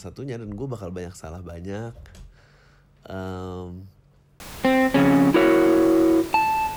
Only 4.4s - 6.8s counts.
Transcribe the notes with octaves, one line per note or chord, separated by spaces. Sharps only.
C4
F2 C#3 C#4
E4 F#4 A#4 C#5
A5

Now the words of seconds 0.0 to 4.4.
satunya dan gue bakal banyak salah banyak. Um,